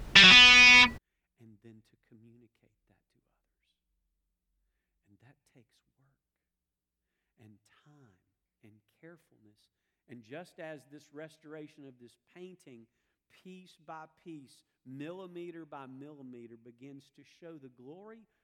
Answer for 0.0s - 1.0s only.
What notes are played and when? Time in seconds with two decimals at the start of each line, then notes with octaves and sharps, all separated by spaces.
0.16 G3
0.23 F#3
0.31 B3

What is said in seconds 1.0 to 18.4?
and then to communicate that to others. And that takes work and time and carefulness. And just as this restoration of this painting, piece by piece, millimeter by millimeter, begins to show the glory